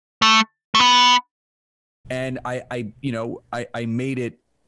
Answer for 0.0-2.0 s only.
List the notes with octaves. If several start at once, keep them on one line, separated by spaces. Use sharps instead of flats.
A3
A3
B3